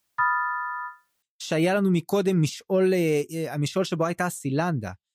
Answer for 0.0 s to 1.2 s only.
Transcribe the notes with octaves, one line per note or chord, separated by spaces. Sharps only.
B5 D#6 F6 A6